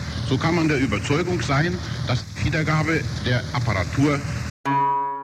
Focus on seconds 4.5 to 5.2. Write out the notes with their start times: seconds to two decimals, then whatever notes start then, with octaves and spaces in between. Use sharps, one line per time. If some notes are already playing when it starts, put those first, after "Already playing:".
4.65 C#3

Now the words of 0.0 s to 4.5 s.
so kann man der Überzeugung sein, dass die Wiedergabe der Apparatur